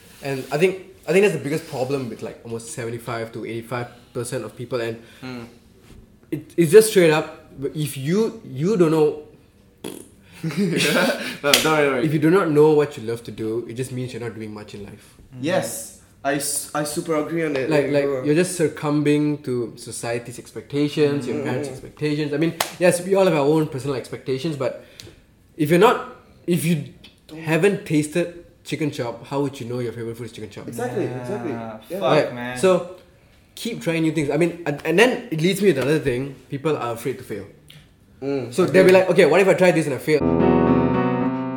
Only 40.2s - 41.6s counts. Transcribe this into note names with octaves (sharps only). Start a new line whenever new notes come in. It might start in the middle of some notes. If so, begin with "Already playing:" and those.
Already playing: E2 C3
F#3 B3 F#4
C3
F#3 B3 F#4
C3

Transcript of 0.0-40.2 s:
And i think i think that's the biggest problem with like almost 75 to 85 percent of people. And it, it's just straight up if you you don't know no, don't worry, don't worry. if you do not know what you love to do it just means you're not doing much in life. Yes, I, s- I super agree on it. like like you're just succumbing to society's expectations, your parents' expectations. I mean, yes, we all have our own personal expectations, but if you're not, if you haven't tasted chicken chop, how would you know your favorite food is chicken chop? exactly, Yeah, exactly. Yeah. fuck. Right. man. So keep trying new things. I mean, and, and then it leads me to another thing. People are afraid to fail. Mm, So they'll be like, okay, what if I try this and I fail?